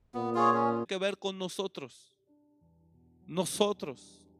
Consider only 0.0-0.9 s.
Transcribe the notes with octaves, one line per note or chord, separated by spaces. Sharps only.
A#2 B3
F4 G#4 C#5
C#4